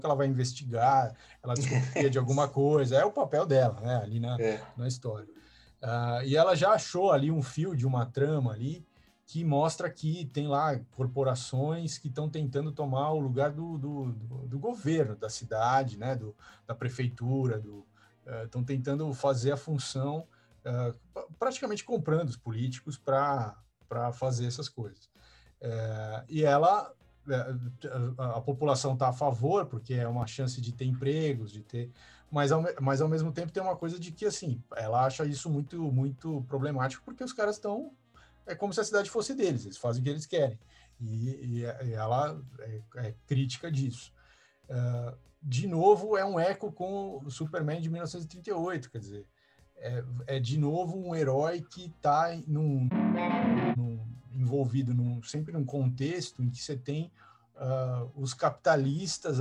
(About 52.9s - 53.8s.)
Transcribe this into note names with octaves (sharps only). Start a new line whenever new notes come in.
F#3 A3 D4
C5 F5 A5
G#3 B3 C4 F5
G2 C3 F#3 A#3 E4
C3 D#3 A#3 C#4 F4 F#4